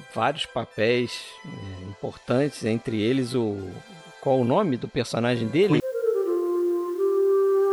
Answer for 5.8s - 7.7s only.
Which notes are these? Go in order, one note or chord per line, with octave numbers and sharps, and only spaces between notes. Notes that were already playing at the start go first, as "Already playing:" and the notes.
C5
A#4
A4
G4
F4
G4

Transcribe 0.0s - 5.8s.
vários papéis é, importantes, entre eles o qual o nome do personagem dele?